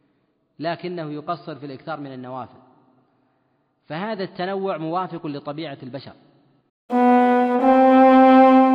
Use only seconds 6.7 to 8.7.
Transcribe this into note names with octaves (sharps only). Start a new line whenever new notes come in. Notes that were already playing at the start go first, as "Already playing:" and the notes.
B3
C4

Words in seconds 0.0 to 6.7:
لكنه يقصر في الإكثار من النوافل. فهذا التنوع موافق لطبيعة البشر.